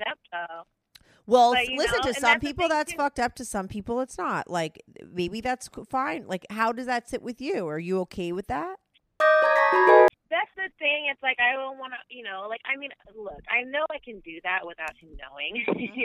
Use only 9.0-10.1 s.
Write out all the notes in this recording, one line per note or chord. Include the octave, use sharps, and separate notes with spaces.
D#5 D6 D#6 G6 A#6
C#5 A#5 G#6
A5 C#6 A#6 B6
F#4 C#5 B5 G#6
F#4 A4 B4 D#5 G#5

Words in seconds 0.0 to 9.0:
fucked up, though. Well, But, listen know, to some people that's too. fucked up. To some people, it's not. Like maybe that's fine. Like, how does that sit with you? Are you okay with that?